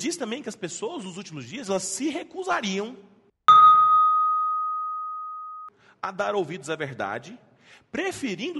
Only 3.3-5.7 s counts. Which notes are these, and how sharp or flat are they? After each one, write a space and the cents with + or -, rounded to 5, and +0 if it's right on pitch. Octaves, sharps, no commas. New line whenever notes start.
D#6 +10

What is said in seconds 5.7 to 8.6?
a dar ouvidos à verdade, preferindo